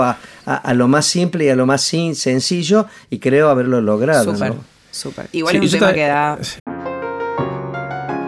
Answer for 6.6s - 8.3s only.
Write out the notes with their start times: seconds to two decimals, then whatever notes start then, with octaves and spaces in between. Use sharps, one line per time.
6.67 F2 C#3 F3
6.86 C5
7.02 A#4
7.20 A#4
7.38 C#2 C3 F#3 C#5
7.74 F5
7.91 F#5
8.08 F3 G#3 C#4 F4 G#5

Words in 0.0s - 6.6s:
a a, lo más simple y a lo más sencillo y creo haberlo logrado. Súper. Súper. Igual es un tema que da